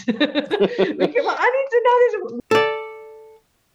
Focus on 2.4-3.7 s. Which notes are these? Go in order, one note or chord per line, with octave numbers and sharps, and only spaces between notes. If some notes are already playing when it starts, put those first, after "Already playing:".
A4 D5